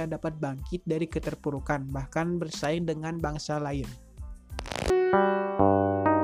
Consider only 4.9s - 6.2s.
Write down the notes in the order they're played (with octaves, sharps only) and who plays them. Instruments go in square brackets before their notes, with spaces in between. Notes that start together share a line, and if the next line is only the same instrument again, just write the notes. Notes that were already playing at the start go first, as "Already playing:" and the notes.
Already playing: [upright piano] F#4
[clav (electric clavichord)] G3
G2
D#4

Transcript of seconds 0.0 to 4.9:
dapat bangkit dari keterpurukan, bahkan bersaing dengan bangsa lain.